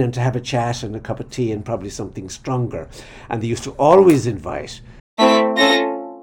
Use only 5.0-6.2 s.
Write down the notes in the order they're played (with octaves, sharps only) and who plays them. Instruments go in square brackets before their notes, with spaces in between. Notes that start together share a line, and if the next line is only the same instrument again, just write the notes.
[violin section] A3 C4 E4 B6
C#4 F4 A4 A#6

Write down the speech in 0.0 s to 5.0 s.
and to have a chat and a cup of tea and probably something stronger. And they used to always invite